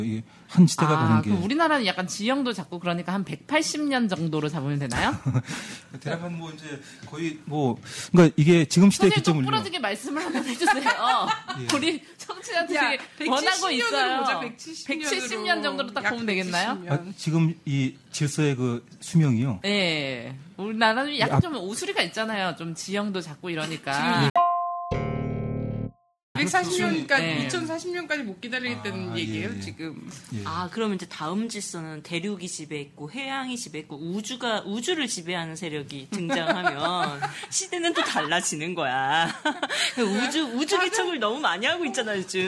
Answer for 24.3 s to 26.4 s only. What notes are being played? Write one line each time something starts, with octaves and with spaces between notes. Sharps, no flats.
F5 C6
D1 C3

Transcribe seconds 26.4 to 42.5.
지금 240년까지, 네. 2040년까지 못 기다리겠다는 아, 얘기예요, 예, 예. 지금. 예. 아, 그러면 이제 다음 질서는 대륙이 지배했고 해양이 지배했고 우주가 우주를 지배하는 세력이 등장하면 시대는 또 달라지는 거야. 우주 우주 개척을 너무 많이 하고 있잖아 요즘.